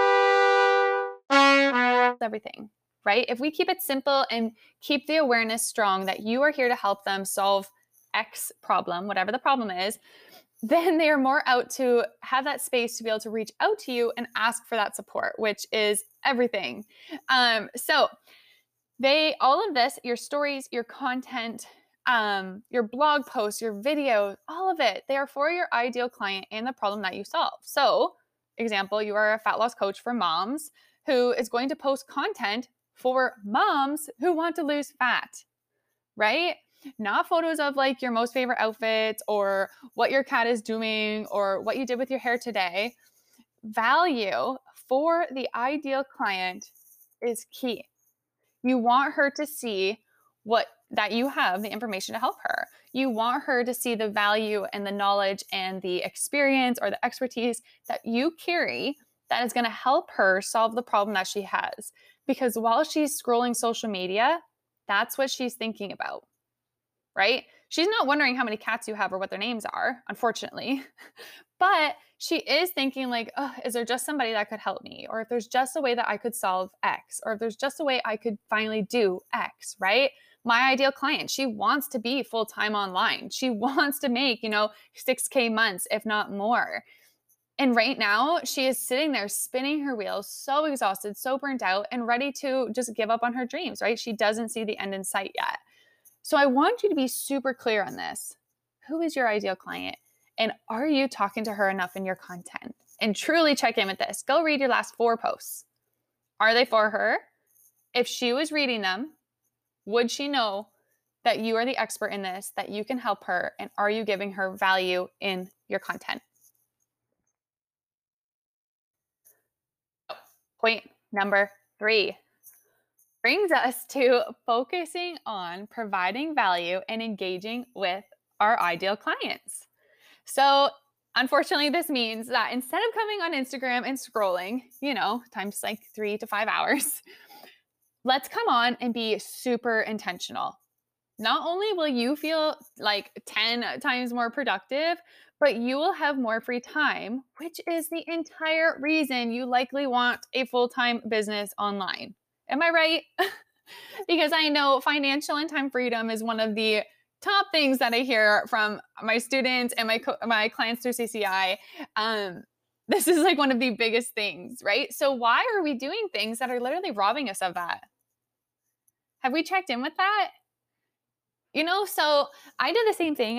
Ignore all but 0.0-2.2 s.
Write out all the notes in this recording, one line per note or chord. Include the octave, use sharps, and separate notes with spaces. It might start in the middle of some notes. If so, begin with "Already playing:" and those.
Already playing: G4 B4
C#4
B3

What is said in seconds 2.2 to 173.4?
everything, right? If we keep it simple and keep the awareness strong that you are here to help them solve X problem, whatever the problem is, then they are more out to have that space to be able to reach out to you and ask for that support, which is everything. Um, so, they all of this, your stories, your content, um, your blog posts, your videos, all of it, they are for your ideal client and the problem that you solve. So, example, you are a fat loss coach for moms who is going to post content for moms who want to lose fat, right? Not photos of like your most favorite outfits or what your cat is doing or what you did with your hair today. Value for the ideal client is key. You want her to see what that you have the information to help her. You want her to see the value and the knowledge and the experience or the expertise that you carry that is going to help her solve the problem that she has. Because while she's scrolling social media, that's what she's thinking about, right? She's not wondering how many cats you have or what their names are, unfortunately. but she is thinking like, oh, is there just somebody that could help me? Or if there's just a way that I could solve X, or if there's just a way I could finally do X, right? My ideal client. She wants to be full time online. She wants to make, you know, 6K months, if not more. And right now, she is sitting there spinning her wheels, so exhausted, so burnt out, and ready to just give up on her dreams, right? She doesn't see the end in sight yet. So I want you to be super clear on this. Who is your ideal client? And are you talking to her enough in your content? And truly check in with this. Go read your last four posts. Are they for her? If she was reading them, would she know that you are the expert in this, that you can help her, and are you giving her value in your content? Point number three brings us to focusing on providing value and engaging with our ideal clients. So, unfortunately, this means that instead of coming on Instagram and scrolling, you know, times like three to five hours, let's come on and be super intentional. Not only will you feel like 10 times more productive, but you will have more free time, which is the entire reason you likely want a full time business online. Am I right? because I know financial and time freedom is one of the top things that I hear from my students and my co- my clients through CCI. Um, this is like one of the biggest things, right? So why are we doing things that are literally robbing us of that? Have we checked in with that? you know, so I did the same thing